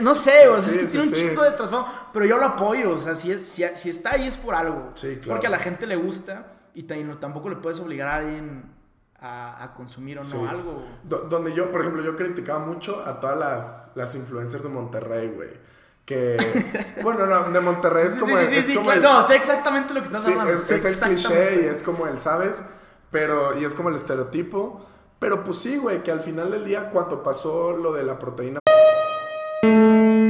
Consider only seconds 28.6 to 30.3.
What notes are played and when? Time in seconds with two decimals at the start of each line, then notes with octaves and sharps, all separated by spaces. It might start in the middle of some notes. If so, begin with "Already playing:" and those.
28.67 D#5
29.63 A3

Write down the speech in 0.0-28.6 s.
No sé, o sea, es que tiene un chingo de trasfondo. Pero yo lo apoyo, o sea, si, es, si, si está ahí es por algo. Sí, claro. Porque a la gente le gusta y tampoco le puedes obligar a alguien a, a consumir o no algo. donde yo, por ejemplo, yo criticaba mucho a todas las, las influencers de Monterrey, güey que bueno no de Monterrey es como sí, sí, sí, no sé exactamente lo que estás hablando es, es el cliché y es como el sabes pero, y es como el estereotipo. Pero pues sí, güey, que al final del día, cuando pasó lo de la proteína